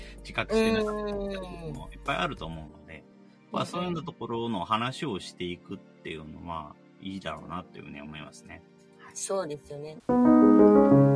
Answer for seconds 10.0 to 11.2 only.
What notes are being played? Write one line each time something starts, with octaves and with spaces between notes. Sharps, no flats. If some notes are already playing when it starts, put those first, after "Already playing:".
B3
D#4
G#3
G#3
C#4
C#3